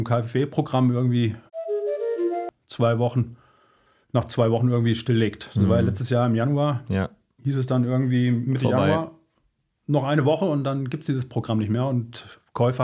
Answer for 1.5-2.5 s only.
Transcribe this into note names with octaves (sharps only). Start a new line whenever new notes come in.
E5
G#4
D5
A#4
F4
F5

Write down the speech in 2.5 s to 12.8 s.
zwei Wochen, nach zwei Wochen irgendwie stilllegt. Das war ja letztes Jahr im Januar, Ja. hieß es dann irgendwie Mitte Vorbei. Januar, noch eine Woche und dann gibt es dieses Programm nicht mehr und Käufer